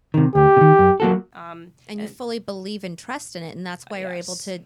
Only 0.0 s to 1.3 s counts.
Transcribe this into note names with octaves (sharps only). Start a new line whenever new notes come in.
C3 D#3
D2 G4
C3
D#3
F#2
F#3 A#3 F#4 A4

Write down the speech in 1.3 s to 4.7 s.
Um, And you fully believe and trust in it, and that's why you're able to